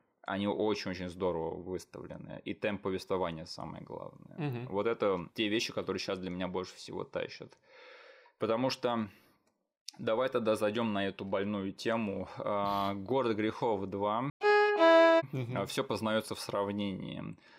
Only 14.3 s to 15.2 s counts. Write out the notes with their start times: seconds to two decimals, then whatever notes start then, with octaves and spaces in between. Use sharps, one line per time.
14.43 G#4
14.78 E4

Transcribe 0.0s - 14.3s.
они очень-очень здорово выставлены. И темп повествования самое главное. Угу. Вот это те вещи, которые сейчас для меня больше всего тащат. Потому что Давай тогда зайдем на эту больную тему. А, Город грехов 2.